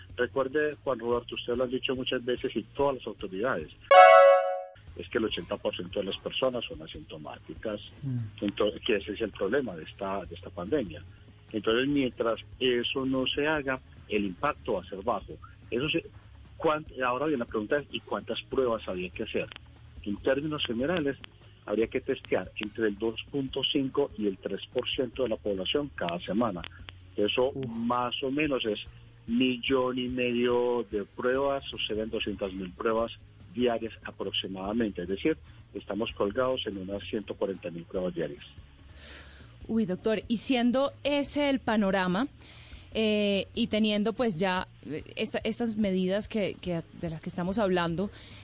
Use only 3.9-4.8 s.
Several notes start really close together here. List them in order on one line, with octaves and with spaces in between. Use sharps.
C#5 F#5 E5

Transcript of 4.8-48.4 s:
es que el 80% de las personas son asintomáticas, mm. entonces, que ese es el problema de esta, de esta pandemia. Entonces, mientras eso no se haga, el impacto va a ser bajo. Eso se, ahora bien, la pregunta es, ¿y cuántas pruebas había que hacer? En términos generales, habría que testear entre el 2.5 y el 3% de la población cada semana. Eso más o menos es millón y medio de pruebas, suceden 200 mil pruebas diarias aproximadamente. Es decir, estamos colgados en unas 140 mil pruebas diarias. Uy, doctor, y siendo ese el panorama, eh, y teniendo pues ya eh, estas medidas que, de las que estamos hablando,